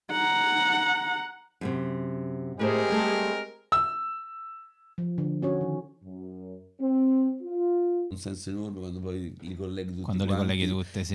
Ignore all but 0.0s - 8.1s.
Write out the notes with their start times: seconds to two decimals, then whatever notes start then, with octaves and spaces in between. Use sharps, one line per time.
0.11 F#5 A#5
1.61 F#2 A2 C3
2.59 A2 G#3 A3 C4 G4 G#4 A#4 C5
2.90 G3 A3 A4
3.72 E6
4.98 F3
5.18 D3
5.42 C#4 F#4 C#5
5.61 D#3
6.04 F#2
6.81 C4
7.43 F4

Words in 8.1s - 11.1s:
un senso enorme quando poi li colleghi tutti Quando li quanti. colleghi tutte, sì.